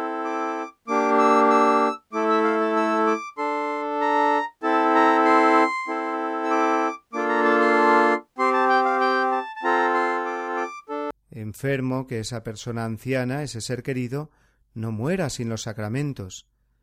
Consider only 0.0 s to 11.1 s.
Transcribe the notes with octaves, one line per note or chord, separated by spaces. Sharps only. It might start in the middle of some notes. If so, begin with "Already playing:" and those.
Already playing: C4 E4 A4
D6
A#3 D4 G4 D6
E6
E6
A3 E4 A4 D6
E5
F5
A5
E6
D6
D4 A4 C6
A#5
C4 E4 A4 A5
A#5
C6
C4 E4 A4
E6
D6
A#3 D4 F4 A4 D6
A#5
A5
C6
C4 G4 C6
A5
G5
F5
G5
A5
A5
C4 F4 A4 A#5
C6
D6
D6
D4 A4